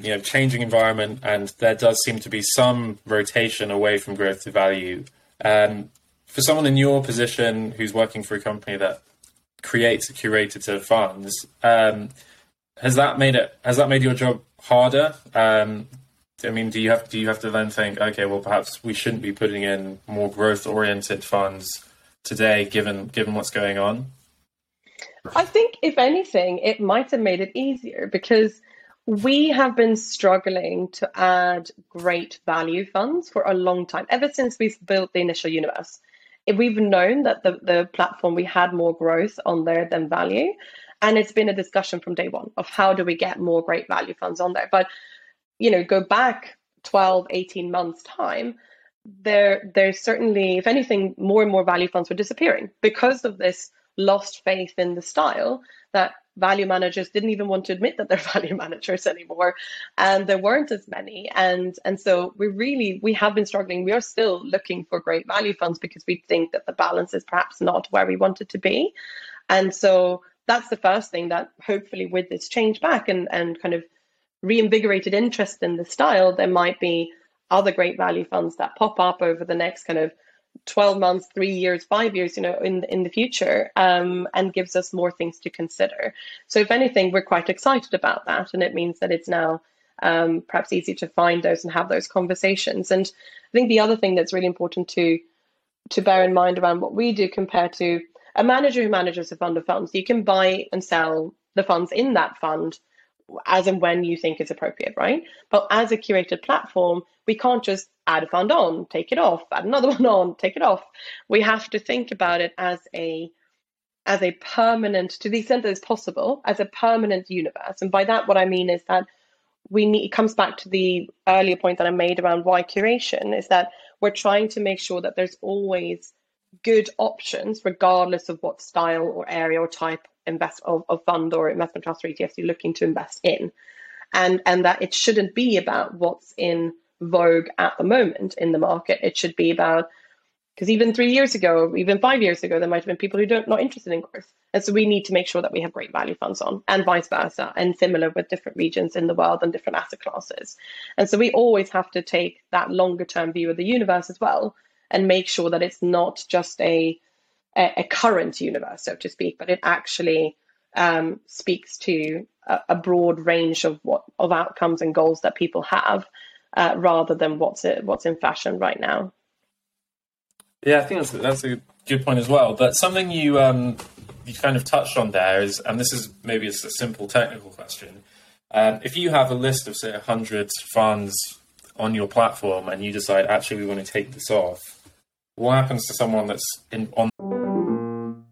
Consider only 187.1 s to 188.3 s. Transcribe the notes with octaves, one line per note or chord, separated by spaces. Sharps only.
G3
B3
G3
F3
A#2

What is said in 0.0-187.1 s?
you know changing environment, and there does seem to be some rotation away from growth to value. Um, for someone in your position who's working for a company that creates a curated set of funds, um, has that made it? Has that made your job harder? I mean, do you have do you have to then think, okay, well, perhaps we shouldn't be putting in more growth oriented funds today, given given what's going on? I think, if anything, it might have made it easier because we have been struggling to add great value funds for a long time, ever since we've built the initial universe. we've known that the, the platform we had more growth on there than value. And it's been a discussion from day one of how do we get more great value funds on there. But, you know, go back 12, 18 months time, there there's certainly, if anything, more and more value funds were disappearing because of this lost faith in the style that value managers didn't even want to admit that they're value managers anymore and there weren't as many. And and so we really we have been struggling. We are still looking for great value funds because we think that the balance is perhaps not where we want it to be. And so that's the first thing that hopefully with this change back and and kind of reinvigorated interest in the style there might be other great value funds that pop up over the next kind of 12 months, three years, five years, you know, in in the future, um, and gives us more things to consider. So, if anything, we're quite excited about that, and it means that it's now um, perhaps easy to find those and have those conversations. And I think the other thing that's really important to to bear in mind around what we do compared to a manager who manages a fund of funds, you can buy and sell the funds in that fund as and when you think is appropriate, right? But as a curated platform, we can't just add a fund on, take it off, add another one on, take it off. We have to think about it as a as a permanent, to the extent that it's possible, as a permanent universe. And by that, what I mean is that we need it comes back to the earlier point that I made around why curation is that we're trying to make sure that there's always good options, regardless of what style or area or type invest of, of fund or investment trust or ETFs you're looking to invest in. And and that it shouldn't be about what's in vogue at the moment in the market. It should be about because even three years ago, even five years ago, there might have been people who don't not interested in growth. And so we need to make sure that we have great value funds on, and vice versa, and similar with different regions in the world and different asset classes. And so we always have to take that longer term view of the universe as well, and make sure that it's not just a a, a current universe, so to speak, but it actually um, speaks to a, a, broad range of what of outcomes and goals that people have, uh, rather than what's it, what's in fashion right now. Yeah, I think that's that's a good point as well. But something you um, you kind of touched on there is, and this is maybe it's a simple technical question. Um, if you have a list of say hundred funds on your platform and you decide actually we want to take this off, what happens to someone that's in, on